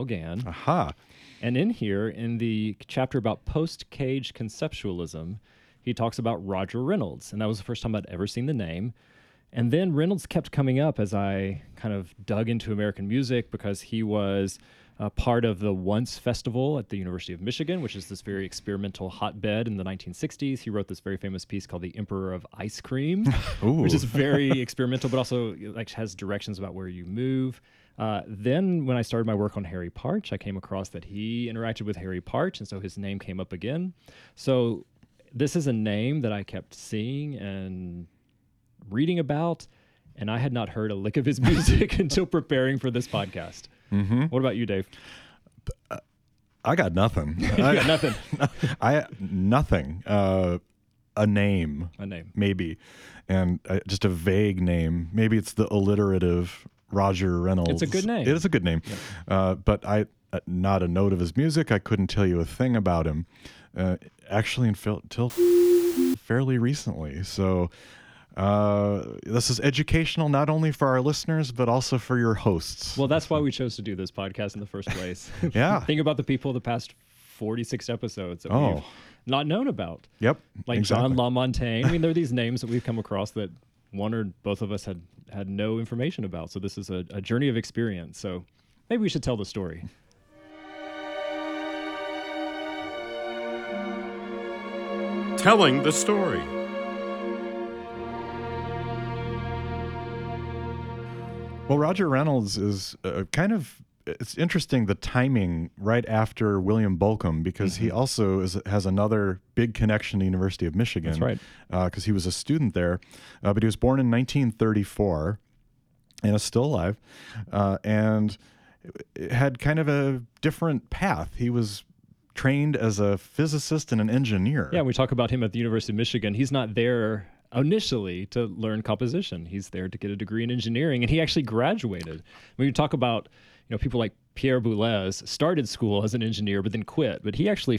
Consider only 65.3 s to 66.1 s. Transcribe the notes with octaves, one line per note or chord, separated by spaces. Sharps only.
F4
C4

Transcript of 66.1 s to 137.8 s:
fairly recently. So. Uh, this is educational not only for our listeners but also for your hosts. Well, that's why we chose to do this podcast in the first place. Yeah. Think about the people the past 46 episodes that Oh. we've not known about. yep, Like exactly. John La Montaine. I mean, there are these names that we've come across that one or both of us had had no information about. So this is a, a journey of experience. So maybe we should tell the story. Telling the story. Well, Roger Reynolds is uh, kind of it's interesting the timing right after William Bolcom because he Mm-hmm. also is, has another big connection to the University of Michigan. That's right. Because he was a student there, uh, but he was born in 1934 and is still alive, uh, and had kind of a different path. He was trained as a physicist and an engineer. Yeah, we talk about him at the University of Michigan. He's not there initially to learn composition. He's there to get a degree in engineering, and he actually graduated. When you talk about you know people like Pierre Boulez started school as an engineer, but then quit. But he actually